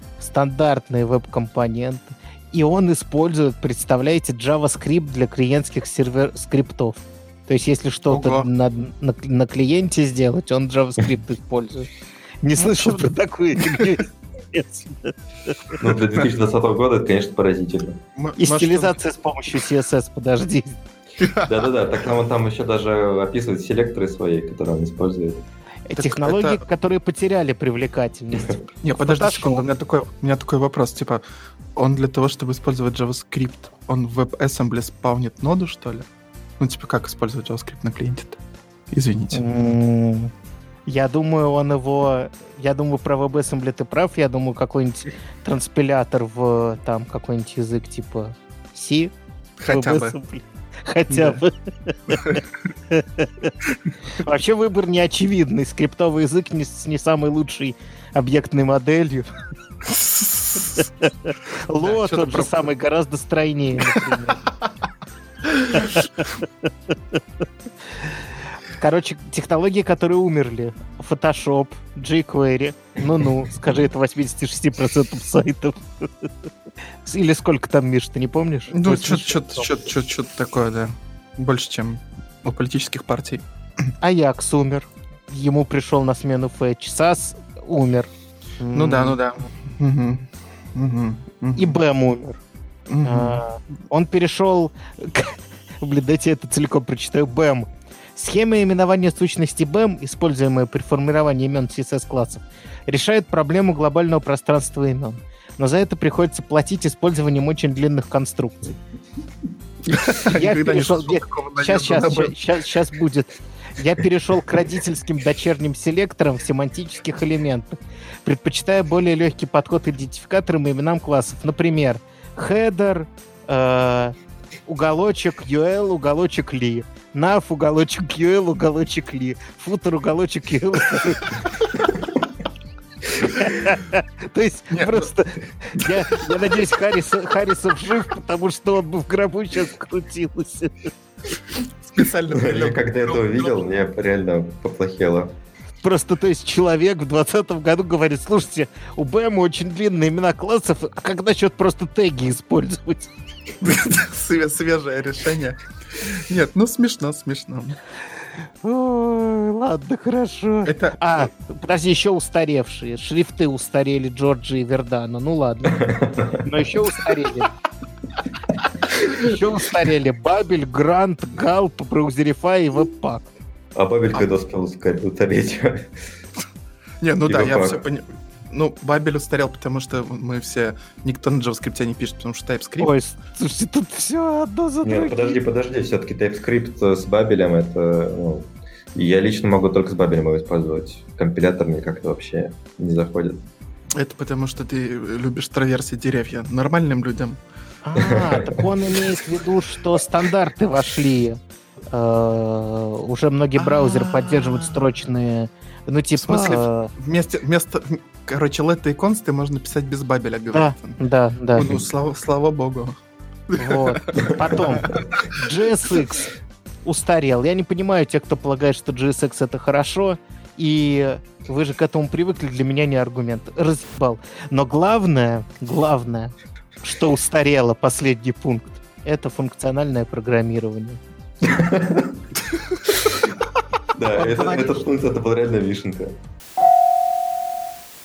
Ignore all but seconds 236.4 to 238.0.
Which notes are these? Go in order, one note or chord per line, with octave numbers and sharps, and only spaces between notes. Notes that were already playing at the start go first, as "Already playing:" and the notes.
F5 F#5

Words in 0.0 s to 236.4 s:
стандартные веб-компоненты и он использует, представляете, JavaScript для клиентских сервер скриптов. То есть, если что-то на, на, на клиенте сделать, он JavaScript использует. Не слышал про такую ну, для 2020 года это, конечно, поразительно. И стилизация с помощью CSS, подожди. Да-да-да, так там он там еще даже описывает селекторы свои, которые он использует. Технологии, это... которые потеряли привлекательность. Не, подожди секунду, у меня такой, у меня такой вопрос, типа, он для того, чтобы использовать JavaScript, он в WebAssembly спавнит ноду, что ли? Ну, типа, как использовать JavaScript на клиенте-то? Извините. Я думаю, он его... Я думаю, про WebAssembly ты прав. Я думаю, какой-нибудь транспилятор в там какой-нибудь язык типа C. Хотя бы. Хотя бы. Вообще выбор не очевидный. Скриптовый язык не, с не самой лучшей объектной моделью. Ло тот же самый, гораздо стройнее, Короче, технологии, которые умерли. Photoshop, jQuery. Ну-ну, скажи, это 86% сайтов. Или сколько там, Миш, ты не помнишь? Ну, что-то такое, да. Больше, чем у политических партий. Аякс умер. Ему пришел на смену Фэтч. САС умер. Ну да, ну да. Угу. Угу. И Бэм умер. Угу. А, он перешел... Блин, дайте я это целиком прочитаю. Бэм. Схема именования сущности BEM, используемая при формировании имен CSS-классов, решает проблему глобального пространства имен. Но за это приходится платить использованием очень длинных конструкций. Я перешел... Сейчас, сейчас, сейчас, сейчас будет. Я перешел к родительским дочерним селекторам в семантических элементах, предпочитая более легкий подход к идентификаторам и именам классов. Например, header, э, уголочек UL, уголочек li. Нав, уголочек UL, уголочек Ли. Футер, уголочек UL. То есть просто... Я, я надеюсь, Харрис, Харрисов жив, потому что он бы в гробу сейчас крутился. Специально Я когда это увидел, мне реально поплохело. Просто, то есть, человек в 2020 году говорит, слушайте, у БМ очень длинные имена классов, а как насчет просто теги использовать? Све- Свежее решение. Нет, ну смешно, смешно. Ой, ладно, хорошо. Это А, подожди, еще устаревшие. Шрифты устарели Джорджи и Вердана. Ну ладно. Но еще устарели. Еще устарели Бабель, Грант, Галп, Браузерифай и Веб-пак. А Бабель когда успел устареть? Не, ну да, я все понимаю. Ну, Бабель устарел, потому что мы все... Никто на JavaScript не пишет, потому что TypeScript... Ой, слушайте, тут все одно за Нет, другим. подожди, подожди, все-таки TypeScript с Бабелем это... ну, я лично могу только с Бабелем его использовать. Компилятор мне как-то вообще не заходит. Это потому что ты любишь траверсии деревья. Нормальным людям. А, так он имеет в виду, что стандарты вошли. Э, Уже многие браузеры А. поддерживают строчные... Ну, типа... смысле, э, Вместо, вместо, короче, летты и консты можно писать без Бабеля, говорит он. Да, да. Ну, слава, слава богу. Вот. Потом, GSX устарел. Я не понимаю тех, кто полагает, что GSX это хорошо, и вы же к этому привыкли, для меня не аргумент. Разъебал. Но главное, главное, что устарело, последний пункт, это функциональное программирование. Да, этот пункт это была реально вишенка.